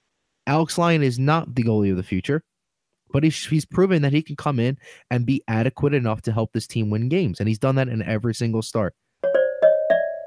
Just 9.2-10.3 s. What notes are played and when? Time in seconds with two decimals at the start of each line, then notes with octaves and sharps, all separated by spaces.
9.24 C#5
9.34 C5 D5
9.62 C#5 D#5
9.90 D5 E5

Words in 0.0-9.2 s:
Alex Lyon is not the goalie of the future, but he's he's proven that he can come in and be adequate enough to help this team win games, and he's done that in every single start.